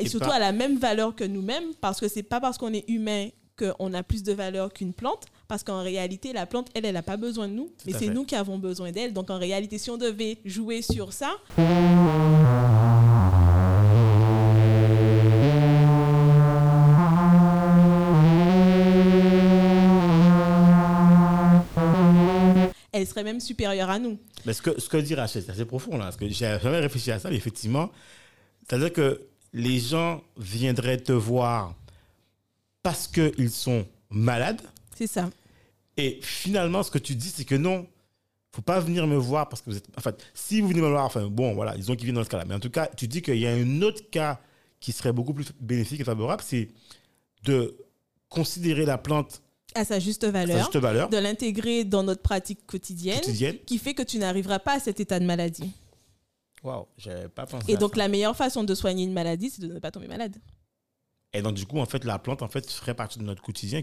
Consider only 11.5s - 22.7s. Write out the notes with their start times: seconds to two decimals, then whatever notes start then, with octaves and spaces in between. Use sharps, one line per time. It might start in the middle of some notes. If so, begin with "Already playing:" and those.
11.58 E3
11.69 F3
12.06 D#3
12.45 B2
12.71 A2
12.82 A#2
13.20 F#2
13.32 F#2
13.39 F2
13.57 F#2
13.77 G#2
13.95 A#2
14.03 A2
14.11 G#2
14.19 A2
15.42 C#3
15.47 D3
16.98 F3
17.07 E3
17.16 F3
18.13 D#3
18.25 E3
18.38 F3
18.49 F#3
20.00 F3
20.11 E3
20.21 F3
21.77 E3
21.93 F#3
22.02 F3
22.27 F#3
22.55 F#3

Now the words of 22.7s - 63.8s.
elle serait même supérieure à nous. Mais ce que, ce que dit Rachel, c'est assez profond là, parce que j'ai jamais réfléchi à ça, mais effectivement, c'est-à-dire que les gens viendraient te voir parce qu'ils sont malades, C'est ça. et finalement, ce que tu dis, c'est que non, faut pas venir me voir parce que vous êtes. Enfin, si vous venez me voir, enfin, bon, voilà, disons qu'ils viennent dans ce cas-là. Mais en tout cas, tu dis qu'il y a un autre cas qui serait beaucoup plus bénéfique et favorable, c'est de considérer la plante À sa juste sa valeur, juste valeur de l'intégrer dans notre pratique quotidienne, quotidienne. qui fait que tu n'arriveras pas à cet état de maladie. Waouh, j'avais pas pensé Et à donc ça. la meilleure façon de soigner une maladie, c'est de ne pas tomber malade. Et donc, du coup, en fait, la plante, en fait, ferait partie de notre quotidien